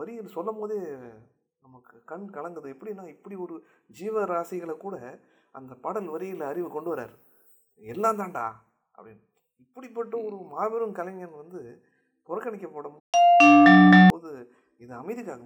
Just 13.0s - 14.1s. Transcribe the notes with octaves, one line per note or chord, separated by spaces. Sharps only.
F5
D4
F#3
F#3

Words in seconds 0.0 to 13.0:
வரிகள் சொல்லும் போதே நமக்கு கண் கலங்குது. எப்படின்னா இப்படி ஒரு ஜீவராசிகளை கூட அந்த பாடல் வரியில் அறிவு கொண்டு வரார் எல்லாம் தாண்டா அப்படின்னு. இப்படிப்பட்ட ஒரு மாபெரும் கலைஞன் வந்து புறக்கணிக்கப்படும்